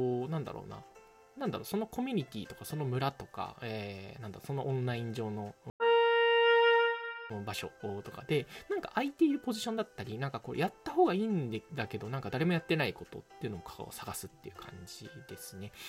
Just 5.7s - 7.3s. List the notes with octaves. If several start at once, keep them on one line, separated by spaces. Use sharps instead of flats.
A#4